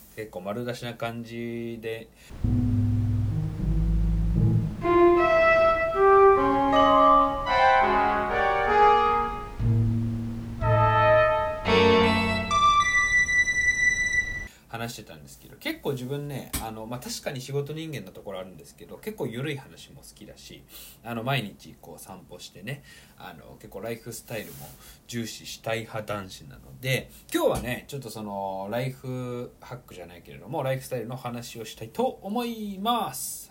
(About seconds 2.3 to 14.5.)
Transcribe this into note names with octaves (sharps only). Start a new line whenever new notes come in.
B1 G#2 B2 B3
D#3
G#1 E3 F#3
A2 D#3 E3 G#3
F4
E5
G4
C#4 C6
D#5 D6 F#7
C5 E5 F#5 G5 A5 B5
G#3 C#4 F#4
G4 A#4 C#5 D5 F#5 G5
A#3 G#4
A2 A#3
A2 E4 A4 D#5
F#2 A3 A#3
E5
D6
B6